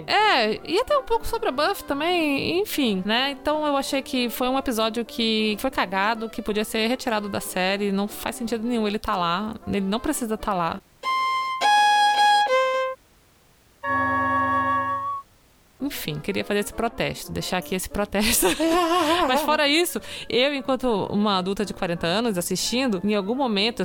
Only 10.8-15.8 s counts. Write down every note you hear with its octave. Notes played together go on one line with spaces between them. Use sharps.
C6
G#5
G#5
C5
F2 A2 C#5 A#5 C#6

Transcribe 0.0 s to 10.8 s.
É, e até um pouco sobre a Buffy também, enfim, né? Então eu achei que foi um episódio que foi cagado, que podia ser retirado da série, não faz sentido nenhum ele tá lá, ele não precisa estar tá lá.